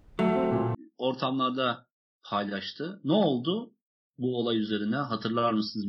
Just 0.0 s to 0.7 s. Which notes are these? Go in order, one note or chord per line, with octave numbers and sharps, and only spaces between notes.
F#3 A3
C4
A#2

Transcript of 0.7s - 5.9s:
ortamlarda paylaştı. Ne oldu bu olay üzerine hatırlar mısınız